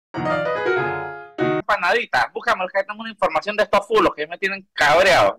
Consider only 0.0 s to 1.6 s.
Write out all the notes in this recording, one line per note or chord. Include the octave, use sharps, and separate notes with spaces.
F2 D#3 F#5 A#5
D#5
D5 F5
B4 D#5
G#4 B4
F#4 A#4
F#2 D3 F4 G#4
D#3 D#4 F#4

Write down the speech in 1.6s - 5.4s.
empanaditas, búscame que tengo una información de estos fulos que me tienen cabreado.